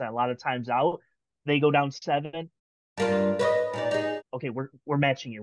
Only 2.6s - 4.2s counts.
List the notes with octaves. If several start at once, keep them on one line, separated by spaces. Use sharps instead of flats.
G2 A#3 F4
B4 C#5 D#5
A#2 D#4 D5
D#4 G#4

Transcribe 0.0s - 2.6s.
and a lot of times out, they go down seven.